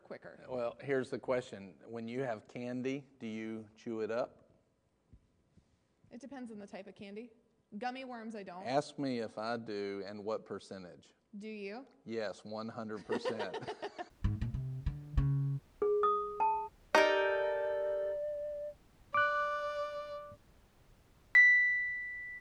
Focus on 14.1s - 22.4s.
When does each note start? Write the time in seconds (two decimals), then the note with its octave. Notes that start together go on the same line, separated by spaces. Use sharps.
14.24 G#2
14.41 A#2
14.54 C3
14.86 D3
15.17 C#3
15.82 G#4
16.03 D#6
16.40 A5
16.95 D#4 G4 A4 A#4 D5
19.14 D5 D6 F#6
21.35 B6